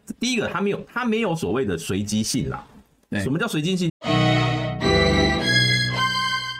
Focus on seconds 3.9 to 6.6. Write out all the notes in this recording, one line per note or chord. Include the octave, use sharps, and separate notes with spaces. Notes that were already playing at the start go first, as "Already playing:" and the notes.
B1 D#3 D#5 E5 F#5
G1 D2 E3 G4 B6
B1 G#6 C7
C6 G6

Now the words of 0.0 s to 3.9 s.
第一个他没有他没有所谓的随机性啦。什么叫随机性？